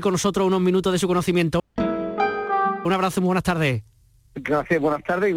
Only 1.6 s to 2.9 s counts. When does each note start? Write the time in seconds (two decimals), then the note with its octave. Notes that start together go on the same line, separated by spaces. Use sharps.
1.78 F#3 G#3 A#3 E4
2.18 G#4 G5
2.49 G4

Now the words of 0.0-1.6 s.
con nosotros unos minutos de su conocimiento.